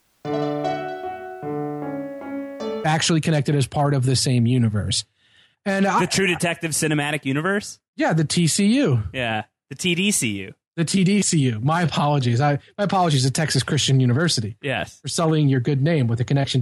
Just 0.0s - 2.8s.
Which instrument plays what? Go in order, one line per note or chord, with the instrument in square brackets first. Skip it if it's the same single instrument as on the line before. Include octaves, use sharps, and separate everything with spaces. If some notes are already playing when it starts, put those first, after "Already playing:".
[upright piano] D3 [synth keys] D5
[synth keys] E5
D5
[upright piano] F#4 [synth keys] E5
[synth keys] E5
[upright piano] F#4
D3
C#4
C#4
[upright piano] A3 [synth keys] D5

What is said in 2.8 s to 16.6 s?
actually connected as part of the same universe? And the I, true detective cinematic universe yeah, the TCU. yeah the tdcu The TDCU. My apologies. I my apologies to Texas Christian University yes for sullying your good name with a connection